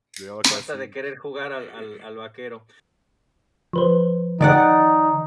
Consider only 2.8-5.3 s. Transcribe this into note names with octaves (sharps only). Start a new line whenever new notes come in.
F3 B4 C5
D#3 D#4 D5 F#5